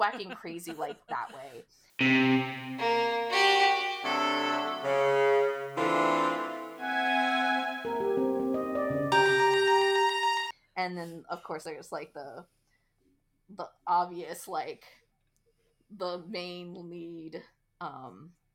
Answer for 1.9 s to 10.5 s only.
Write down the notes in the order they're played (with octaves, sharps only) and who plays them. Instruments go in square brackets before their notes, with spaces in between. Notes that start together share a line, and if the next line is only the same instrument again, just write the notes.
[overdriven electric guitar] C3
[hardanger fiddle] A#3
F#4 G4
[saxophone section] C3 F#3 A3 D4 A4
C#3
E3 A3 C4 D4 F4
[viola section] C4 E5 G#5 [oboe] F#5
[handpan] A#4
G4
C4
C4
D#5
D5
C#3
[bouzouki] G4 [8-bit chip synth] A#5